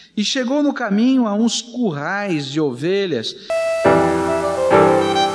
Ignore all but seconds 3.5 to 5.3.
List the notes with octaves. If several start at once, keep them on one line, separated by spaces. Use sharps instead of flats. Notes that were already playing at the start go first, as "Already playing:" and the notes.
Already playing: E5
F2 E3 G3
E5
D5
C5
G2 E3 G3 D4 A4 A#4
A#4
C5
G5
G5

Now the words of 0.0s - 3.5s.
E chegou no caminho a uns currais de ovelhas,